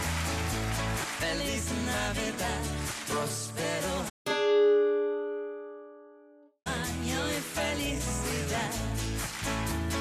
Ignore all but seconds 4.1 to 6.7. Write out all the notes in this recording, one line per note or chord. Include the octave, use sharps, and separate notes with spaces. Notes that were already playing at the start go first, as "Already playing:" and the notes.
D4 G#4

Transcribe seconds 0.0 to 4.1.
Feliz Navidad. Próspero